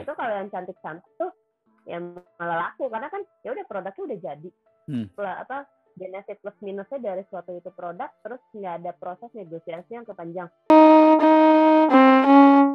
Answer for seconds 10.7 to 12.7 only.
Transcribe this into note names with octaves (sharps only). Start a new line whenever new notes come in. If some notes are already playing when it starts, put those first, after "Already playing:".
Already playing: D#4
D#4
C4
C#4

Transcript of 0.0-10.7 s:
Itu kalau yang cantik-cantik tuh ya malah laku karena kan ya udah produknya udah jadi. Hmm. Apa benefit plus minusnya dari suatu itu produk terus nggak ada proses negosiasi yang kepanjang.